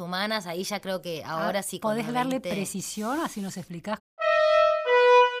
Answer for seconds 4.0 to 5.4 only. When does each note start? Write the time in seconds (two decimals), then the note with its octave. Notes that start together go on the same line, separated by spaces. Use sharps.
4.21 D#5 E5
4.87 B4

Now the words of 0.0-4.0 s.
humanas. Ahí ya creo que ahora sí. ¿Podés darle precisión? Así nos explicás